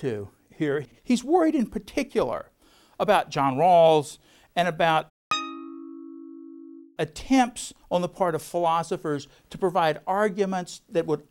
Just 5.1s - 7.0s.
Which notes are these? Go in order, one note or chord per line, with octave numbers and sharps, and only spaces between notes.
C#4 E4 D#6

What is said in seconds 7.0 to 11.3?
attempts on the part of philosophers to provide arguments that would